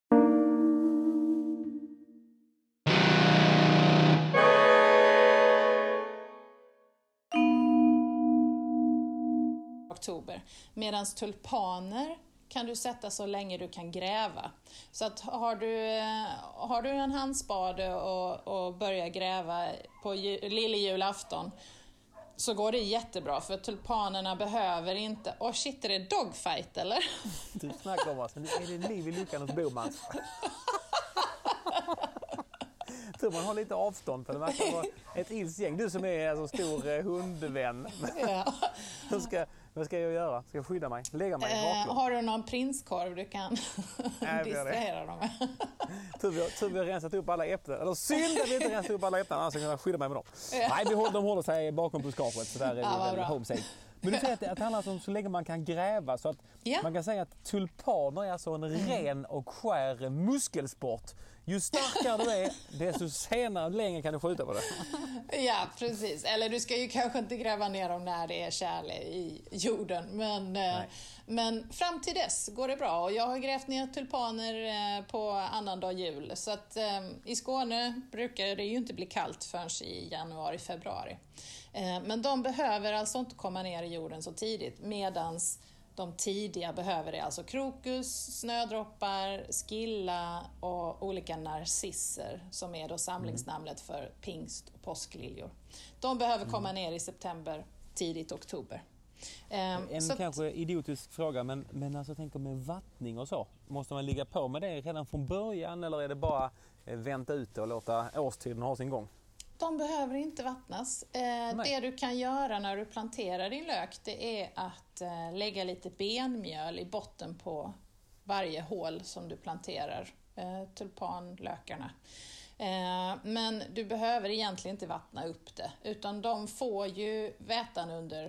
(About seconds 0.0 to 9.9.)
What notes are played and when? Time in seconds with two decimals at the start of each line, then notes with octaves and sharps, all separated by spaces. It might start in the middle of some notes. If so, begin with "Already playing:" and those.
0.12 A#3 D4 D#4
2.87 D#3 F#3
4.35 A3 B3 D#4 G#4 B4 C#5
7.32 B3 D#4 F5